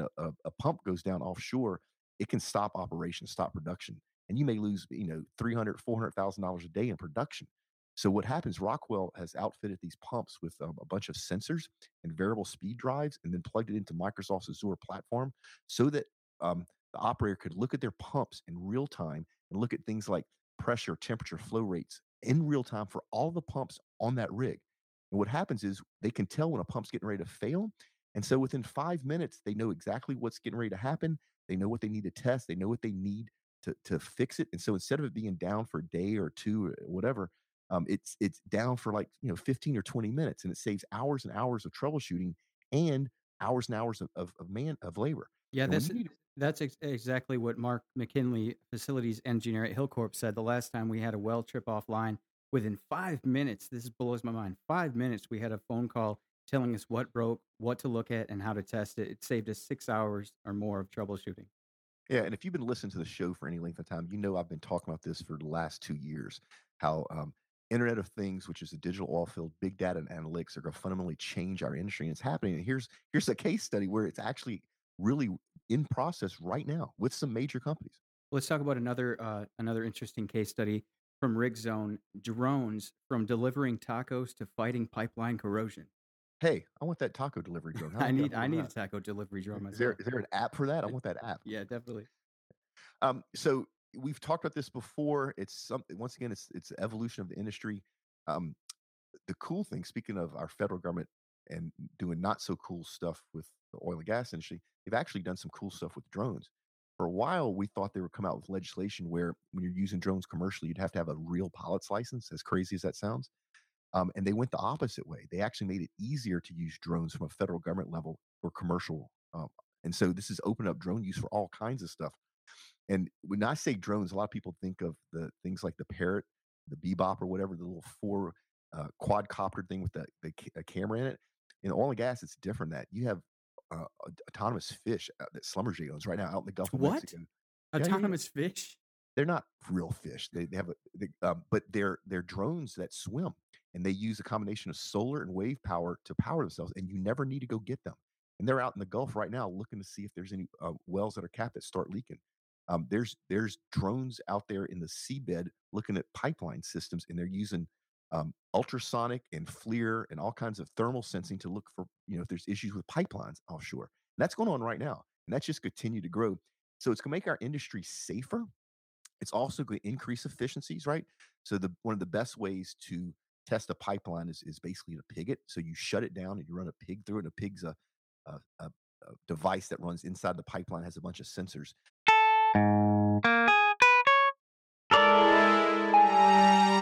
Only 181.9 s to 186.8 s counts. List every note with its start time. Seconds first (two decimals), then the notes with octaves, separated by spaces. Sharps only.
182.08 A4
182.55 G#2
183.24 A#3
183.48 G#4
183.82 B4
184.07 C#5
184.91 G#3 E4 A4 A#4 D5
185.94 G3 G#5 A#5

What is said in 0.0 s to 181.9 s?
a, a, a pump goes down offshore, it can stop operation, stop production, and you may lose, you know, three hundred, four hundred thousand dollars a day in production. So what happens? Rockwell has outfitted these pumps with um, a bunch of sensors and variable speed drives, and then plugged it into Microsoft's Azure platform, so that um, the operator could look at their pumps in real time and look at things like pressure, temperature, flow rates in real time for all the pumps on that rig. And what happens is they can tell when a pump's getting ready to fail. And so within five minutes, they know exactly what's getting ready to happen. They know what they need to test. They know what they need to, to fix it. And so instead of it being down for a day or two or whatever, um, it's it's down for like you know 15 or 20 minutes and it saves hours and hours of troubleshooting and hours and hours of, of, of man of labor. Yeah, And that's need- that's ex- exactly what Mark McKinley, facilities engineer at Hilcorp, said the last time we had a well trip offline. Within five minutes, this blows my mind. Five minutes, we had a phone call telling us what broke, what to look at, and how to test it. It saved us six hours or more of troubleshooting. Yeah, and if you've been listening to the show for any length of time, you know I've been talking about this for the last two years. How um, Internet of Things, which is the digital oil field, big data and analytics, are going to fundamentally change our industry, and it's happening. And here's here's a case study where it's actually really in process right now with some major companies. Let's talk about another uh, another interesting case study from Rigzone: drones from delivering tacos to fighting pipeline corrosion. Hey, I want that taco delivery drone. I need I need a taco delivery drone Is there myself. is there an app for that? I want that app. Yeah, definitely. Um, so we've talked about this before. It's something once again, it's it's evolution of the industry. Um, the cool thing, speaking of our federal government and doing not so cool stuff with the oil and gas industry, they've actually done some cool stuff with drones. For a while, we thought they would come out with legislation where when you're using drones commercially, you'd have to have a real pilot's license, as crazy as that sounds. Um, and they went the opposite way. They actually made it easier to use drones from a federal government level for commercial. Um, and so this has opened up drone use for all kinds of stuff. And when I say drones, a lot of people think of the things like the Parrot, the Bebop, or whatever, the little four uh, quadcopter thing with the, the camera in it. In oil and gas, it's different. That you have uh, autonomous fish uh, that Schlumberger owns right now out in the Gulf of what? Mexico. Autonomous yeah, yeah. fish? They're not real fish. They, they have a, they, um, but they're they're drones that swim, and they use a combination of solar and wave power to power themselves, and you never need to go get them. And they're out in the Gulf right now looking to see if there's any uh, wells that are capped that start leaking. Um, there's there's drones out there in the seabed looking at pipeline systems, and they're using um, ultrasonic and FLIR and all kinds of thermal sensing to look for you know if there's issues with pipelines offshore. And that's going on right now, and that's just continue to grow. So it's going to make our industry safer. It's also going to increase efficiencies, right? So the one of the best ways to test a pipeline is is basically to pig it. So you shut it down and you run a pig through it. And a pig's a, a, a, a device that runs inside the pipeline has a bunch of sensors.